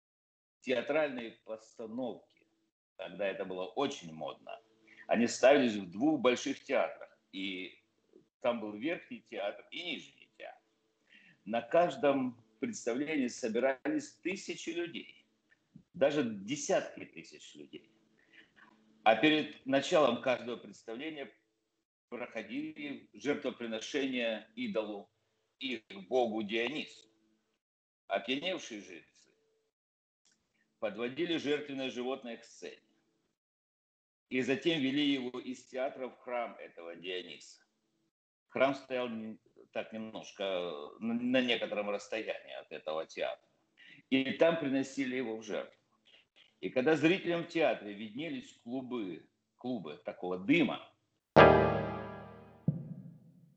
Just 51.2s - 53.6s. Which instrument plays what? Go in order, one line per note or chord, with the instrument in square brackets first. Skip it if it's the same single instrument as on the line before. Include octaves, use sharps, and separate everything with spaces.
[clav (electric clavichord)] D#2 A2 G3 G4 G#4